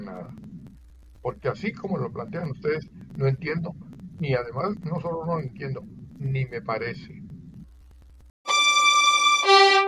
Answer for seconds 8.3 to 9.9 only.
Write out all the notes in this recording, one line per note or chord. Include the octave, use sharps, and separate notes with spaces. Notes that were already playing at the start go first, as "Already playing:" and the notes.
D6
G4